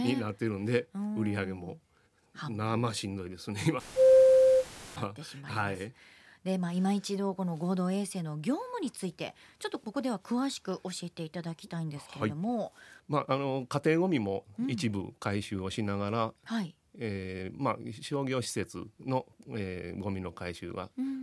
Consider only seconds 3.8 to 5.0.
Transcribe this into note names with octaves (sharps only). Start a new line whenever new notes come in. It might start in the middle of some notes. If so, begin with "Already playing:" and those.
C5